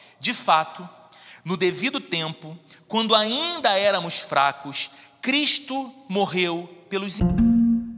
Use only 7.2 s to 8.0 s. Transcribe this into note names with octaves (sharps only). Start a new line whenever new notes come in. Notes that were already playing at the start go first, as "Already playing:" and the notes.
F3
D3
A#3